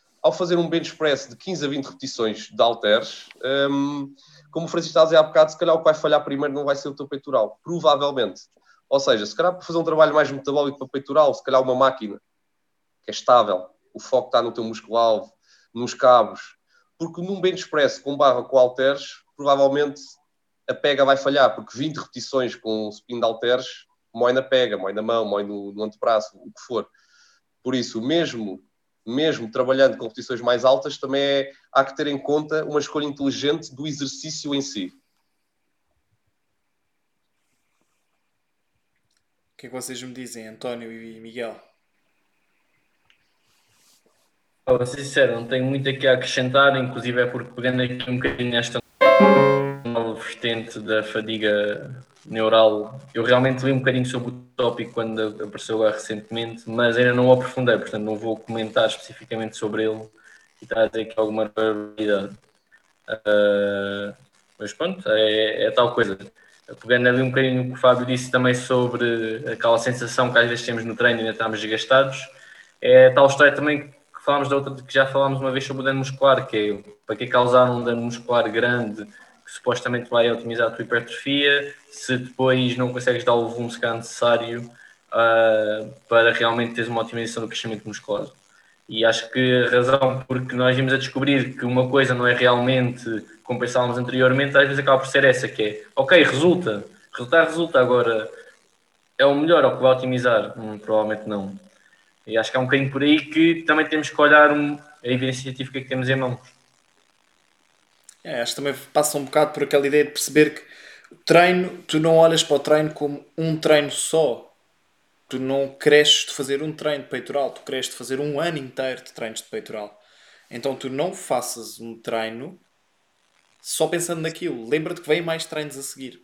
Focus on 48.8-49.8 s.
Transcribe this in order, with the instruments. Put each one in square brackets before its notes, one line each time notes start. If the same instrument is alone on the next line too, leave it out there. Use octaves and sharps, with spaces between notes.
[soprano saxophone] C5 [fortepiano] C#5 E5
[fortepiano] G3 G#3 C#4
C#3